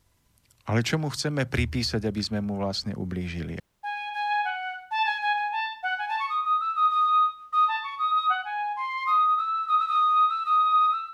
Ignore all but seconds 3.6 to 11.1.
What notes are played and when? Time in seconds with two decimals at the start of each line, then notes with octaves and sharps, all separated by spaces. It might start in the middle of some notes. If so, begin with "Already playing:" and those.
3.83 G#5
4.13 G#5
4.45 F#5
4.91 A5
5.06 G#5
5.22 G#5
5.36 G#5
5.52 A5
5.83 F#5
5.98 G#5
6.09 A5
6.19 C#6
6.29 D#6
6.45 D#6
6.60 E6
6.75 D#6
6.90 D#6
7.52 D#6
7.68 A5
7.83 C#6
7.98 D#6
8.14 D#6
8.29 F#5
8.45 G#5
8.76 C6
9.07 D#6
9.38 E6
9.68 D#6
9.79 E6
9.88 D#6
10.29 E6
10.45 D#6
10.92 E6